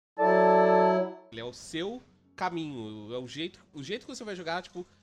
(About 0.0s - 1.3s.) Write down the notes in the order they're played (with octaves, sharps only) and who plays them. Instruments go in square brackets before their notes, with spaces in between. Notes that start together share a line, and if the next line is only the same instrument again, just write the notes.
[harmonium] F#3 E4 [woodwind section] A4 D5 A5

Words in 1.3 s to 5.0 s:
Ele é o seu caminho. É o jeito, o jeito que você vai jogar, tipo,